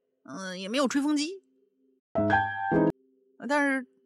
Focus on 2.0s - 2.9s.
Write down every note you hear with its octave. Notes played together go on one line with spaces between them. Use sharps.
G#2 E5
G5 A5 G6 G#6
E3 G#3 C4 D#4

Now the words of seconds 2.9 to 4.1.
但是，